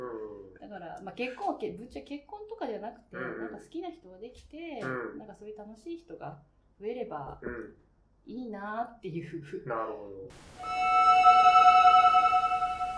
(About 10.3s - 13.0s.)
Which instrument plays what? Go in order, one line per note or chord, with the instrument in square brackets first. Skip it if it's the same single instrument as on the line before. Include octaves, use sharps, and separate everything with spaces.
[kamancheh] F#5 E6